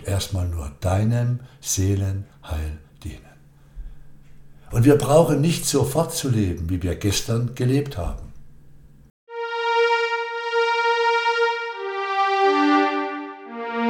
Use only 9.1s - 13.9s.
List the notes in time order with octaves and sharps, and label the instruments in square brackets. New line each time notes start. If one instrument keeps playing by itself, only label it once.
[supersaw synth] A#4
A#4
A#4
G4
D4
A#3